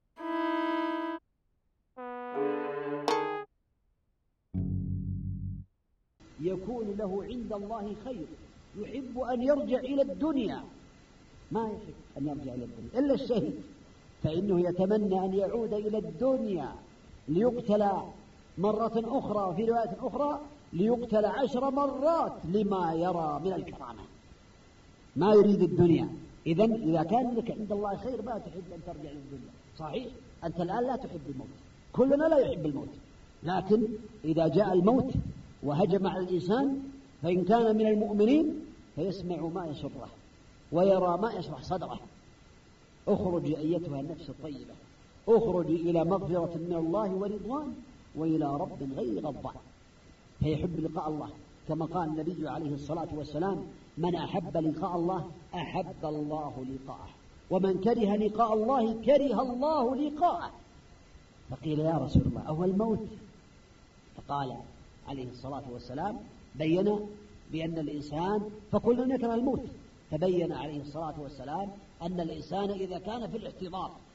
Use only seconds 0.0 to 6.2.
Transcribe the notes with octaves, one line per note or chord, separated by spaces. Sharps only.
D#4 E4
B3
D3 G#4 F5
D#3 G#4 A4 G5 G#5
G1 F#2